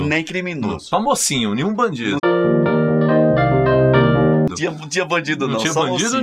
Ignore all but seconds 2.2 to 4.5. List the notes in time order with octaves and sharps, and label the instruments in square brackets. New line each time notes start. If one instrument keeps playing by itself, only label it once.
[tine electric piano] F3 A#4 D5
D#2
D#2 A#4 D5
D#2
D5
D#3 C5 D#5
C2
D5 F5
C3
C5 D#5
C2
D#2 A#4 D5
D#2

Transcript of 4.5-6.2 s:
Não tinha, não tinha bandido, não. não tinha bandido mocinho.